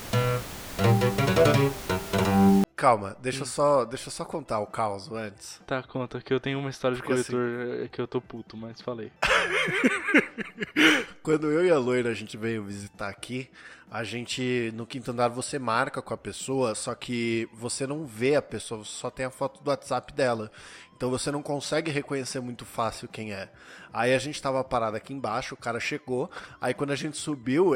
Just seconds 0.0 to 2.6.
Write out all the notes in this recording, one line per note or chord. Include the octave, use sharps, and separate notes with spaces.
B2
G2
A#2
B2
C#3
F#2 F#3
E2 E3
D2 D3
C#3
F#2
G2
F#2
G2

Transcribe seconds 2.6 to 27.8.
Calma, deixa eu só, deixa eu só contar o caos antes. Tá, conta que eu tenho uma história de Porque assim- corretor eh, que eu tô puto, mas falei. Quando eu e a loira a gente veio visitar aqui, a gente no quinto andar você marca com a pessoa, só que você não vê a pessoa, você só tem a foto do WhatsApp dela. Então você não consegue reconhecer muito fácil quem é. Aí a gente tava parado aqui embaixo, o cara chegou, aí quando a gente subiu,